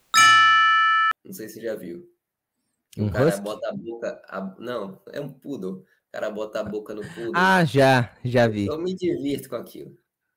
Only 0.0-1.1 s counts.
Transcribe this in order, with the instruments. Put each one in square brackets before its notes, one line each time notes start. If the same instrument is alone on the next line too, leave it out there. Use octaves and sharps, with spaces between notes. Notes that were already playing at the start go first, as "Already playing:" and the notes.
[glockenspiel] E6 A6 D7 F#7